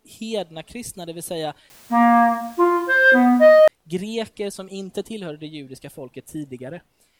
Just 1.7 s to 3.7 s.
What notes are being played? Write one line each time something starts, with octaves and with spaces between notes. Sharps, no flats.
A#3
F4
C5
B3
D#5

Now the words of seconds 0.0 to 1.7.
hedna kristna, det vill säga